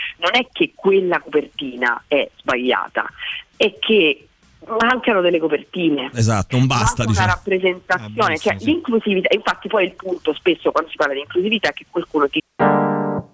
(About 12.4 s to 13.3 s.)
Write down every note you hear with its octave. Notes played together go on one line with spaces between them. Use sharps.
D3 G3 G#3 A#3 G4